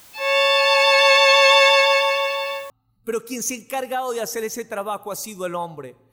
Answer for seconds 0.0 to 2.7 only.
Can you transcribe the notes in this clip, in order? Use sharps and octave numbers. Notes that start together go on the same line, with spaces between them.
C#5 A5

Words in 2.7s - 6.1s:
Pero quien se ha encargado de hacer ese trabajo ha sido el hombre,